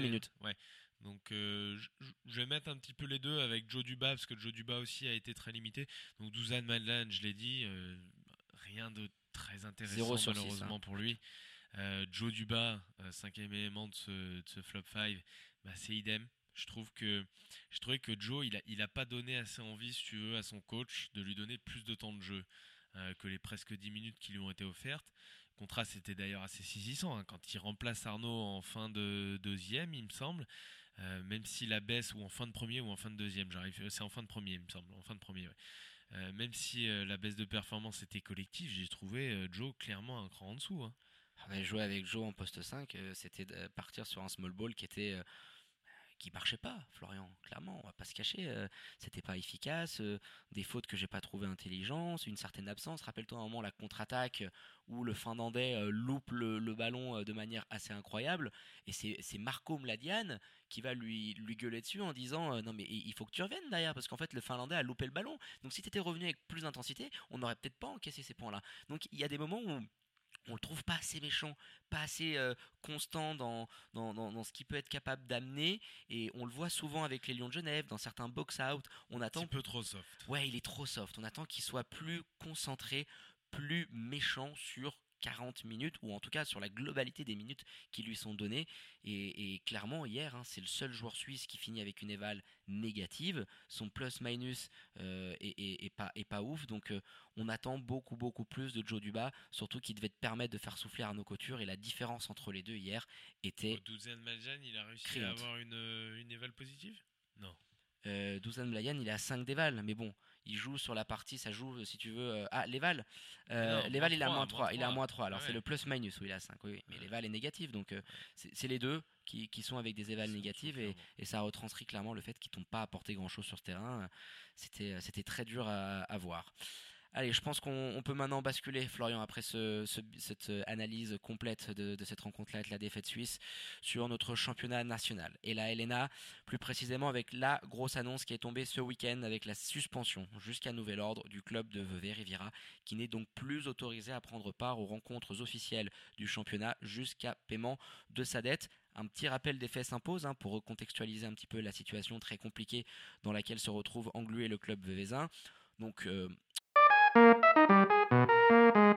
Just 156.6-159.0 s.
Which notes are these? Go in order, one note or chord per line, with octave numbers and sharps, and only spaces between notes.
D5
G#5
A#3
E5
D#4
G3
G#4
B2
A#4
A#3
G#3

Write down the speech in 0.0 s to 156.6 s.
10 minutes. Ouais. Donc euh, je, vais mettre un petit peu les deux avec Joe Duba parce que Joe Duba aussi a été très limité. Donc Duyan Mladian, je l'ai dit, euh, rien de très intéressant malheureusement hein. pour lui. Joe Duba, cinquième élément de ce, flop 5, bah, c'est idem je trouve que je trouvais que Joe il a, il a pas donné assez envie si tu veux à son coach de lui donner plus de temps de jeu euh, que les presque 10 minutes qui lui ont été offertes. Le contrat c'était d'ailleurs assez saisissant hein, quand il remplace Arnaud en fin de deuxième il me semble. Euh, même si la baisse ou en fin de premier ou en fin de deuxième, j'arrive, c'est en fin de premier il me semble, en fin de premier. Euh, même si la baisse de performance était collective, j'ai trouvé Joe clairement un cran en dessous. Hein. Ah jouer avec Joe en poste 5, c'était partir sur un small ball qui était qui marchait pas, Florian. Clairement, on va pas se cacher. Euh, c'était pas efficace. Euh, des fautes que j'ai pas trouvé intelligentes, une certaine absence. Rappelle-toi un moment la contre-attaque où le Finlandais euh, loupe le, ballon de manière assez incroyable. Et c'est Marco Mladian qui va lui, lui gueuler dessus en disant Non, mais il faut que tu reviennes derrière parce qu'en fait, le Finlandais a loupé le ballon. Donc si tu étais revenu avec plus d'intensité, on n'aurait peut-être pas encaissé ces points-là. Donc il y a des moments où on le trouve pas assez méchant, pas assez euh, constant dans dans, dans, ce qu'il peut être capable d'amener. Et on le voit souvent avec les Lions de Genève, dans certains box-out. On attend. Un peu trop soft. Ouais, il est trop soft. On attend qu'il soit plus concentré, plus méchant sur 40 minutes, ou en tout cas sur la globalité des minutes qui lui sont données. Et, clairement, hier, hein, c'est le seul joueur suisse qui finit avec une éval négative. Son plus-minus euh, est, pas, est pas ouf. Donc euh, on attend beaucoup, beaucoup plus de Joe Duba, surtout qu'il devait te permettre de faire souffler Arnaud Couture. Et la différence entre les deux hier était. Douzaine Maljan, il a réussi à avoir une, une éval positive? Non. Euh, Douzan Blayan, il est à 5 d'éval, mais bon, il joue sur la partie, ça joue, si tu veux. Euh, ah, l'éval euh, L'éval, il est à moins 3. Il est à moins 3. Alors, c'est le plus-minus où il est à 5, oui. Mais l'éval est négatif. Donc, euh, c'est les deux qui, qui, sont avec des évals négatives et, et, ça retranscrit clairement le fait qu'ils t'ont pas apporté grand-chose sur ce terrain. C'était très dur à, à voir. Allez, je pense qu'on peut maintenant basculer, Florian, après cette analyse complète de, cette rencontre-là avec la défaite suisse, sur notre championnat national. Et la Helena, plus précisément avec la grosse annonce qui est tombée ce week-end avec la suspension jusqu'à nouvel ordre du club de Vevey Riviera, qui n'est donc plus autorisé à prendre part aux rencontres officielles du championnat jusqu'à paiement de sa dette. Un petit rappel des faits s'impose hein, pour recontextualiser un petit peu la situation très compliquée dans laquelle se retrouve Anglu et le club veuvezin. Donc, euh,